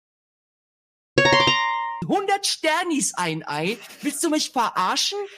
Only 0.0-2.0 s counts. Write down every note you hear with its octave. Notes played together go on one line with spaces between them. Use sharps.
C#5
A#5
C6
D6
A#5